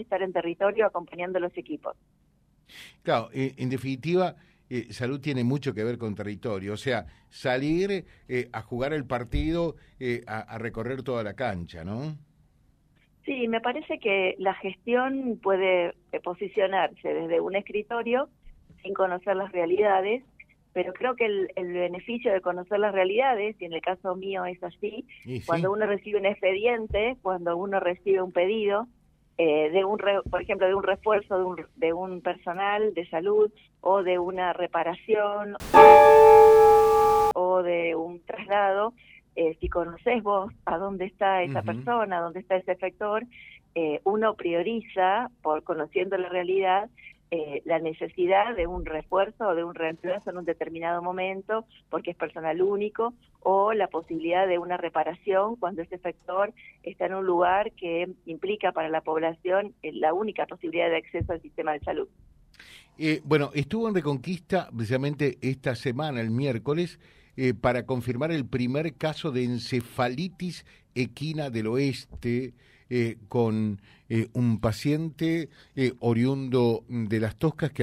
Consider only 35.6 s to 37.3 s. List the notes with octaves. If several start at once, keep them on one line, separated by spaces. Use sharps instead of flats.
A4 D5 G#5 A5